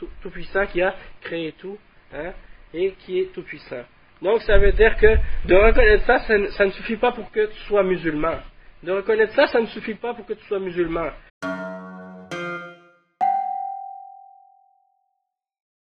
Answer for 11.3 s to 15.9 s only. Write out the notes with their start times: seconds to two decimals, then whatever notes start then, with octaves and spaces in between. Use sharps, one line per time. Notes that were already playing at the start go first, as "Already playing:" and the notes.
11.42 F#2
12.31 F3
13.21 F#5 G5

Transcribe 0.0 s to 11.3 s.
tout-puissant qui a créé tout hein, et qui est tout-puissant. Donc, ça veut dire que de reconnaître ça, ça, ne suffit pas pour que tu sois musulman. De reconnaître ça, ça ne suffit pas pour que tu sois musulman.